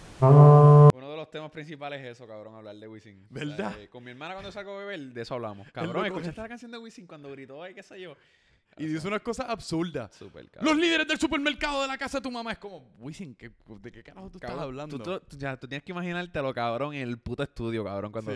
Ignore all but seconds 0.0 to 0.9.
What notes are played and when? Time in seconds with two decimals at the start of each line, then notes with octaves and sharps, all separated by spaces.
0.22 C3
0.30 D3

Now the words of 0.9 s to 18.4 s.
Uno de los temas principales es eso, cabrón, hablar de Wisin. ¿Verdad? ¿Sabes? Con mi hermana cuando salgo a beber, de eso hablamos. Cabrón, ¿escuchaste la canción de Wisin cuando gritó ahí, qué sé yo? Y dice unas cosas absurdas. Súper, cabrón. Los líderes del supermercado de la casa de tu mamá es como, Wisin, ¿qué- ¿de qué carajo tú Cabrón, estás hablando? Tú, tú- ya, tú tienes que imaginártelo, cabrón, en el puto estudio, cabrón, cuando Sí.